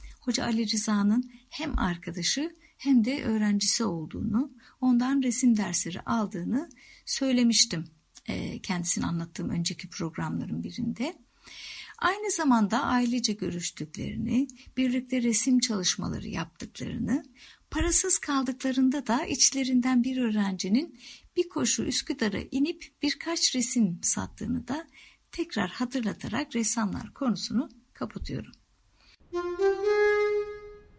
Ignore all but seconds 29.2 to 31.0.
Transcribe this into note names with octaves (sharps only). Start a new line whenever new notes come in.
F4
G4
G#4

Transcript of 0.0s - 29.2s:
Hoca Ali Rıza'nın hem arkadaşı hem de öğrencisi olduğunu, ondan resim dersleri aldığını söylemiştim e, kendisini anlattığım önceki programların birinde. Aynı zamanda ailece görüştüklerini, birlikte resim çalışmaları yaptıklarını, parasız kaldıklarında da içlerinden bir öğrencinin bir koşu Üsküdar'a inip birkaç resim sattığını da tekrar hatırlatarak ressamlar konusunu kapatıyorum.